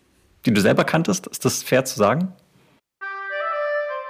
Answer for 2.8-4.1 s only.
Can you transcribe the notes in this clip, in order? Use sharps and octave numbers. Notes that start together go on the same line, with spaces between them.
G4
D5
E5
D5
C5